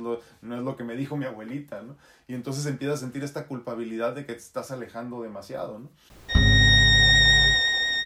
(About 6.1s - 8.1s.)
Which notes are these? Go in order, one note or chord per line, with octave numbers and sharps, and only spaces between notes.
G#1 C#3 A#6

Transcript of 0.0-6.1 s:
es lo, no es lo que me dijo mi abuelita, Y entonces empiezas a sentir esta culpabilidad de que te estás alejando demasiado, ¿no?